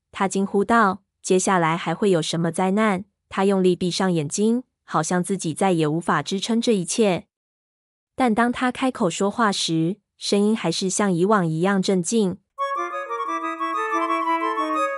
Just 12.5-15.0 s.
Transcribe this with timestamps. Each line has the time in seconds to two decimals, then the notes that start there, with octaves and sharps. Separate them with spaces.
12.59 C#5 C#6
12.75 F4 D6
12.92 C#5 D#6
13.08 A#4 D6
13.20 C#6
13.26 E4 D6
13.41 E4 D#6
13.58 E4 C#6
13.75 A4 D#6
13.91 E4 D6
14.00 C6
14.08 E4 C#6
14.20 C6
14.24 E4 B5
14.40 A4 C6
14.57 D#4 C#6
14.74 C#5 D#6